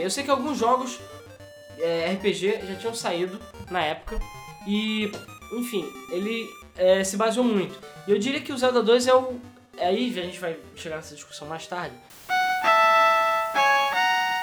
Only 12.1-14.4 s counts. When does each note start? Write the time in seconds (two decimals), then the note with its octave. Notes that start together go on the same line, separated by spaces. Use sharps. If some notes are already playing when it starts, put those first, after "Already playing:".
12.30 F#5
12.63 E5 A5
13.55 C#5 G#5
13.94 F#5 A#5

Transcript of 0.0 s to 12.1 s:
Eu sei que alguns jogos é, RPG já tinham saído na época. E, enfim, ele é, se baseou muito. E eu diria que o Zelda 2 é o. Aí a gente vai chegar nessa discussão mais tarde.